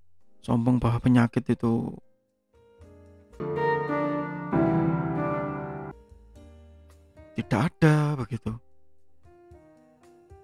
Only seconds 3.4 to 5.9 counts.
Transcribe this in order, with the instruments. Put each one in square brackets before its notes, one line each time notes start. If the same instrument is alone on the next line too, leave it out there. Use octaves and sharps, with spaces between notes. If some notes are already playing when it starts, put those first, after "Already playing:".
Already playing: [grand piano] F2 D3 F3 A3
[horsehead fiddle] A#4
D4
[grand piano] D2 C3 E3 G3 [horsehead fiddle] E4
[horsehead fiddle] D4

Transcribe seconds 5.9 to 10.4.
tidak ada begitu.